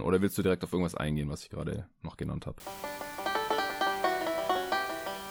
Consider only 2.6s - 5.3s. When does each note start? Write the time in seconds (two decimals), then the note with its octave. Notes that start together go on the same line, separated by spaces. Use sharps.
2.67 G3
2.84 D4
3.01 D4
3.18 G3
3.26 G4
3.35 G3 A4
3.50 D4 A4
3.58 G4
3.70 D4
3.81 G4
3.87 G3
4.04 E3 F#4
4.21 E3
4.27 E4
4.38 G3
4.49 F#4
4.55 C#4
4.72 E3 G4
4.89 E3
5.06 G3